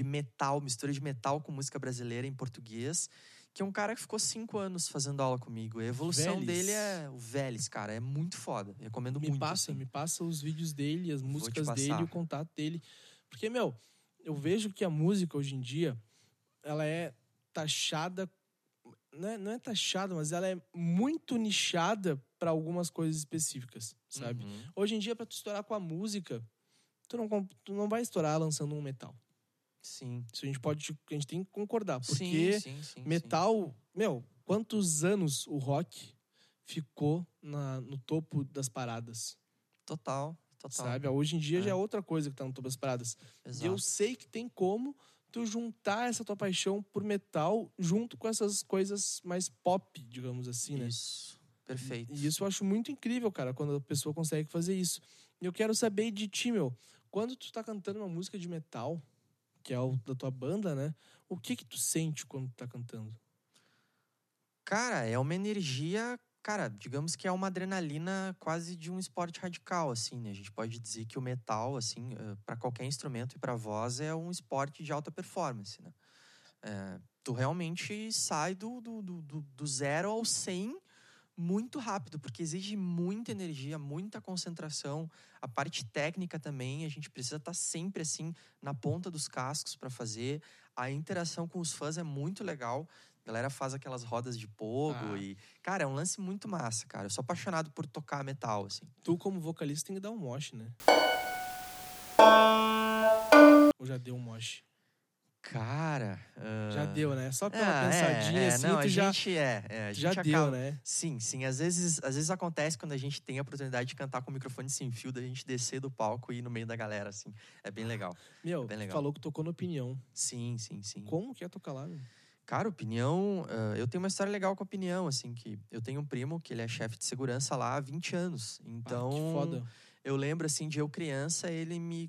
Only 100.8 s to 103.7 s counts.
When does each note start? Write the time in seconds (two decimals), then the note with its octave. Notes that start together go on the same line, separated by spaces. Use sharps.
100.88 F#5
102.19 A3
103.32 D4